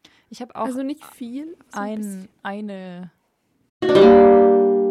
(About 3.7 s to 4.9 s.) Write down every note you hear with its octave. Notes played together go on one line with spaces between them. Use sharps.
F#4
D4
G3
A#3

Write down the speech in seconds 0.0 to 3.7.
Ich habe auch Also nicht viel. so ein ein, eine